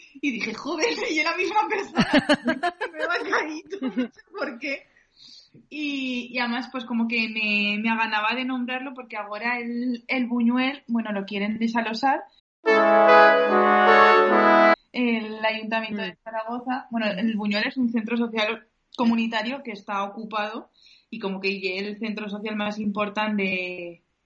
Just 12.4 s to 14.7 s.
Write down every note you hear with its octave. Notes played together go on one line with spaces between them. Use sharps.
G#3 C#4 E4 A4
G#4 B4
G#3 D4 F#4
A4 C#5
G#3 B3 E4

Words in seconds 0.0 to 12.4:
Y dije, joder, y la misma persona. me va caído, no sé por qué. Y, y además, pues como que me, me aganaba de nombrarlo porque ahora el, el Buñuel, bueno, lo quieren desalosar,